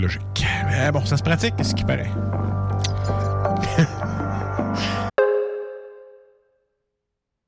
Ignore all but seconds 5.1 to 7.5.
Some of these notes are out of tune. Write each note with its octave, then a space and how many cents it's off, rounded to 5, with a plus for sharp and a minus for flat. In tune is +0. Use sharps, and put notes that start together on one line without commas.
G#4 +0 C5 +0